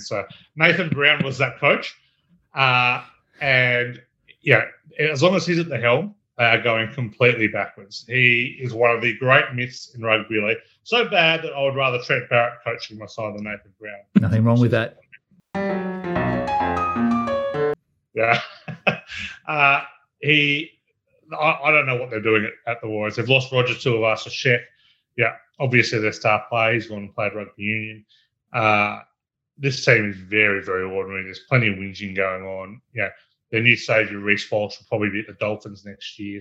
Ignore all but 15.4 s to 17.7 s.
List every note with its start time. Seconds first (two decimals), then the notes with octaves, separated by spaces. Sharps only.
15.55 G3
15.69 F#3
16.04 F3
16.16 B1
16.33 C#5
16.47 G#5
16.60 F2
16.77 D#6
16.96 A#2
17.11 D6
17.27 C#5
17.54 D3